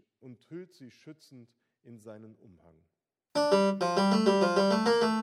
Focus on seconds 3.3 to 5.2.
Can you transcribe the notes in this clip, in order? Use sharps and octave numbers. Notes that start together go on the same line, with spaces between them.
D4
G3
F3
G3
A3
G3
F3
G3
A3
A#3
A3